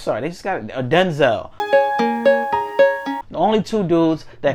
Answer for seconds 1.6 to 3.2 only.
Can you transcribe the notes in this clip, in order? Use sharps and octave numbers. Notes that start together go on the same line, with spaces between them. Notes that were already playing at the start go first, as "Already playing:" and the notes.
Already playing: G#4 G#5
C#5
A#3
C#5
G#4 A#5
C#5
C#4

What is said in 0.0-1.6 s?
sorry. They just got a uh, Denzel.